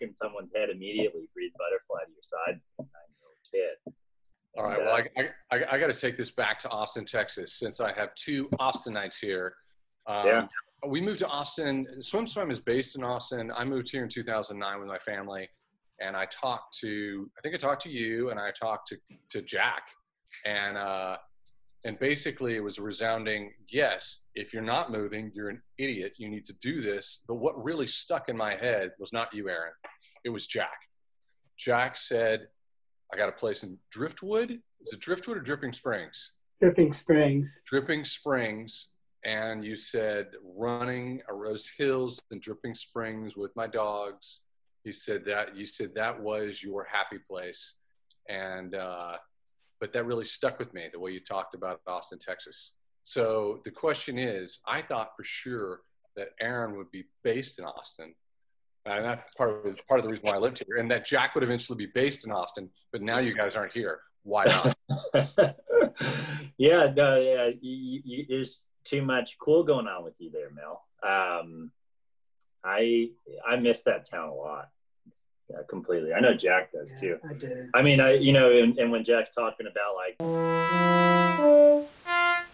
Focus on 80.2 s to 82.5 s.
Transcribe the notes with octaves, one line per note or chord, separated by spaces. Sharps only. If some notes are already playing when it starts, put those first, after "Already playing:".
Already playing: E3
E4
F3
D4
F4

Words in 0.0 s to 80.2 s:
in someone's head immediately, breathe butterfly to your side, kid. All right. Well, uh, I, I, I got to take this back to Austin, Texas, since I have two Austinites here. Um, Yeah. We moved to Austin. Swim Swam is based in Austin. I moved here in 2009 with my family, and I talked to, I think I talked to you, and I talked to, to Jack, and uh, and basically it was a resounding yes. If you're not moving, you're an idiot. You need to do this. But what really stuck in my head was not you, Aaron. It was Jack. Jack said, I got a place in Driftwood. Is it Driftwood or Dripping Springs? Dripping Springs. Dripping Springs. And you said running a Rose Hills and Dripping Springs with my dogs. You said that you said that was your happy place. And uh, but that really stuck with me the way you talked about Austin, Texas. So the question is, I thought for sure that Aaron would be based in Austin. And that's part of, part of the reason why I lived here. And that Jack would eventually be based in Austin, but now you guys aren't here. Why not? yeah, no, yeah, you, you, there's too much cool going on with you there, Mel. Um, I I miss that town a lot, yeah, completely. I know Jack does Yeah, too. I do. I mean, I you know, and, and when Jack's talking about like